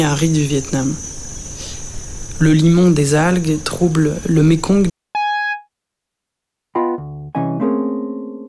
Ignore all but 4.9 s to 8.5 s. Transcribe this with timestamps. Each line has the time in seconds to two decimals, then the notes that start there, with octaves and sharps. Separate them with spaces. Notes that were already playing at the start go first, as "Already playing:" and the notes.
5.15 G#5
6.75 B3 F4 D#5 G5 A5 B5
6.98 D2
7.35 C2 C3 E3 C#4 D#5 G#5
7.60 A3 A#3 C4 C#4 G#4 A#4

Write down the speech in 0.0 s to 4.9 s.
aride du Vietnam. Le limon des algues trouble le Mékong